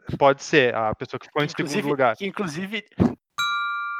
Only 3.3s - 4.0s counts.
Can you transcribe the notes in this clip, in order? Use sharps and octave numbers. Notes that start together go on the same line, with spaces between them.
D6 F6 D7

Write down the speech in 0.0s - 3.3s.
pode ser a pessoa que ficou em Inclusive, segundo lugar. que inclusive.